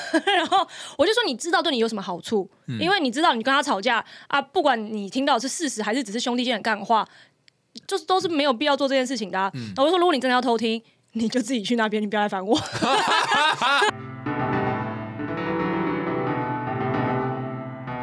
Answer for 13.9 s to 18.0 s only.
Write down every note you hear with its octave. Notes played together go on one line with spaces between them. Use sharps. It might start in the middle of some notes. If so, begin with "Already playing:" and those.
Already playing: A2 C3
B2 D3
A2 C3
G2 B2
A2
D3
E3
F#3
E3 G3
D3 F#3
E3 G3
D3 F#3
C3 E3
B2 D3
A2 C3
A2 C3
B2 D3
A2 C3
B2